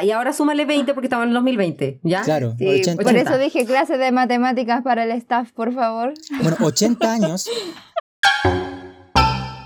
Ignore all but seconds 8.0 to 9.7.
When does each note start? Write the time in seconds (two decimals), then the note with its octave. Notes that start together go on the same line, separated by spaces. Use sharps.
8.23 G5 G#5 C#6 F6 G6
8.45 F#2
9.16 C2 G5 A5 E6 D#7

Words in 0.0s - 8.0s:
Y ahora súmale 20 porque estamos en el 2020, ¿ya? Claro, Sí, 80. por eso dije clases de matemáticas para el staff, por favor. Bueno, 80 años